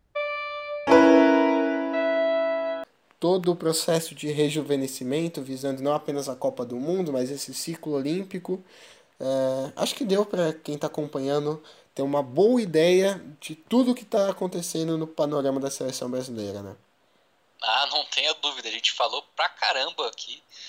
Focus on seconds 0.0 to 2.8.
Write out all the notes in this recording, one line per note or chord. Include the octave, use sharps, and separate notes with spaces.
D5
C#4 E4 A#4 B4
E5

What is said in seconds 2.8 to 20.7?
todo o processo de rejuvenescimento visando não apenas a Copa do Mundo, mas esse ciclo olímpico. É, acho que deu para quem está acompanhando ter uma boa ideia de tudo que está acontecendo no panorama da seleção brasileira, né? Ah, não tenha dúvida. A gente falou pra caramba aqui.